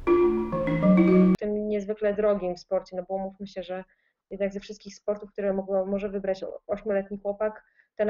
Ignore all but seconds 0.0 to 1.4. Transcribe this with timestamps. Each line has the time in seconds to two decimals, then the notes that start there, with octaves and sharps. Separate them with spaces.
0.07 D4 F4
0.23 A3
0.37 D4
0.52 E3
0.67 D4
0.83 F#3
0.97 F#3 E4
1.08 F#4
1.12 F#3